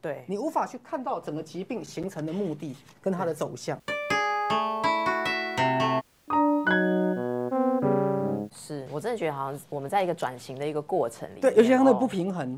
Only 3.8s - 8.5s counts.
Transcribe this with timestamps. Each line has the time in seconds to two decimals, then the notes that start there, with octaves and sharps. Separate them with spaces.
3.88 D5
4.10 G#4
4.50 A3
4.84 E4
5.06 F#4
5.25 E5
5.57 C3
5.80 A3
6.30 D4 A#5 D#6
6.67 F#3 D#4 F#6 G#6
7.16 B2
7.51 B3 C4
7.82 C#3 G3
8.16 G#2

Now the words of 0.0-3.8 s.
对你无法去看到整个疾病形成的目的跟它的走向。